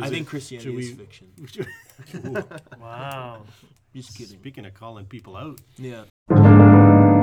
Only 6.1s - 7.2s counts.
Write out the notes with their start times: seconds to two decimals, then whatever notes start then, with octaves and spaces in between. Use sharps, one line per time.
6.30 G#2 D3 F3
6.45 A#3 D4
6.59 A#3 D4
6.73 B3 D#4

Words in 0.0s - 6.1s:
Is I think it- Christianity should is fiction. Wow. Just kidding. Speaking of calling people out, Yeah.